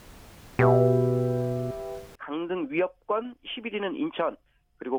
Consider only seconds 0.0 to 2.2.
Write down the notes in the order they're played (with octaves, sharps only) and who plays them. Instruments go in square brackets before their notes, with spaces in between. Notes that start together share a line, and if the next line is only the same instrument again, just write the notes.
[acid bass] B2 [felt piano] G4 B4 E5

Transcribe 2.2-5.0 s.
강등 위협권 11위는 인천, 그리고